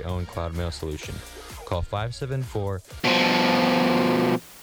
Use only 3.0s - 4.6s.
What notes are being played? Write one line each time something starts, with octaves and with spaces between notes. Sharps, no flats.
B2 F3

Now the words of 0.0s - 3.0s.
own Cloud Mail solution. Call 574